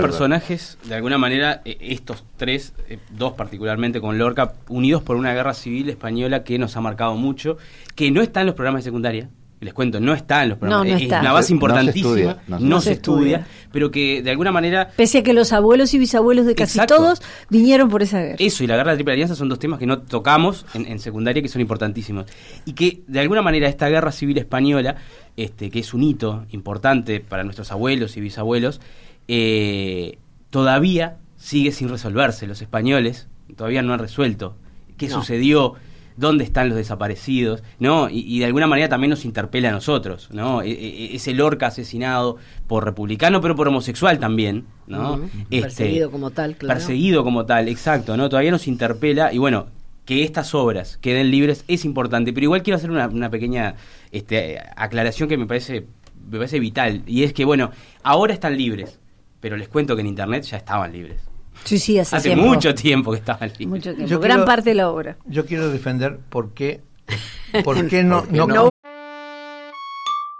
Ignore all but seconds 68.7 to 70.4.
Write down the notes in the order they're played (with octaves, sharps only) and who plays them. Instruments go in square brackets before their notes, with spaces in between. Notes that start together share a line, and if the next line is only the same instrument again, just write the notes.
[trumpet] D4
C#6
[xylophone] D6